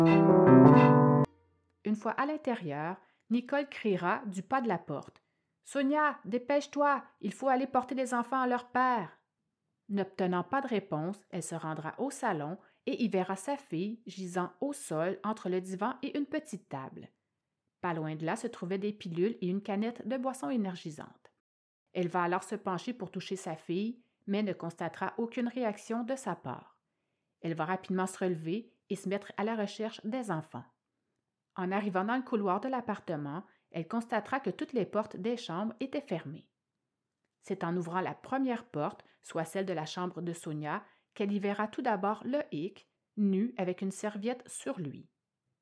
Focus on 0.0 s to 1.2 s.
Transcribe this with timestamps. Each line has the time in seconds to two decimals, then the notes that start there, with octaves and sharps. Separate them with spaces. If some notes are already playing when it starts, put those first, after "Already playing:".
Already playing: E3
0.11 G3
0.29 F#3
0.47 C3
0.64 D3
0.72 B3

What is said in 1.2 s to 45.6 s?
Une fois à l'intérieur, Nicole criera du pas de la porte. Sonia, dépêche-toi, il faut aller porter les enfants à leur père. N'obtenant pas de réponse, elle se rendra au salon et y verra sa fille gisant au sol entre le divan et une petite table. Pas loin de là se trouvaient des pilules et une canette de boisson énergisante. Elle va alors se pencher pour toucher sa fille, mais ne constatera aucune réaction de sa part. Elle va rapidement se relever et se mettre à la recherche des enfants. En arrivant dans le couloir de l'appartement, elle constatera que toutes les portes des chambres étaient fermées. C'est en ouvrant la première porte, soit celle de la chambre de Sonia, qu'elle y verra tout d'abord le hic, nu avec une serviette sur lui.